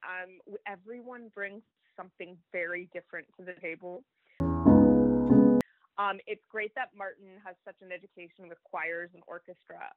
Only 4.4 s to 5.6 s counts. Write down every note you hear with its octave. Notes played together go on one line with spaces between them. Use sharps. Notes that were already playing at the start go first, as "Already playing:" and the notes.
Already playing: E2 C#4
C#2 C#3 G#3 B3 D#4
C#3 G#3 B3